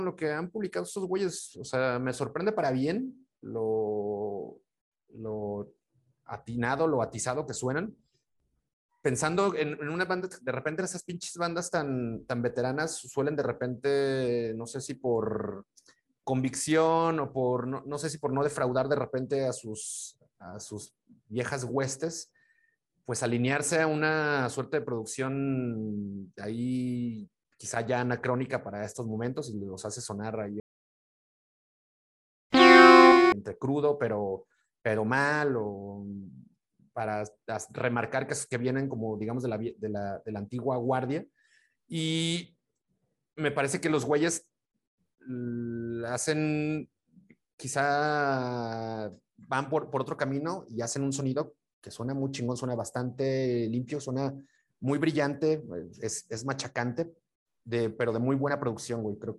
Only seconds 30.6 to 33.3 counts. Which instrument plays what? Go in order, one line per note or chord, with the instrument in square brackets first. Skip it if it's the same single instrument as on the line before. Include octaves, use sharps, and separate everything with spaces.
[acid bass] C4 [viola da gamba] F4 F#4